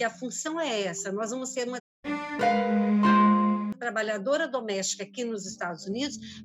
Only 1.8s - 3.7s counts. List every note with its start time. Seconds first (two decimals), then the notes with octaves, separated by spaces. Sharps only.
2.04 D4
2.39 G#3 A#4 B4 F5
3.03 A#3 F4 C5 C6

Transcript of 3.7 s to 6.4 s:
trabalhadora doméstica aqui nos Estados Unidos,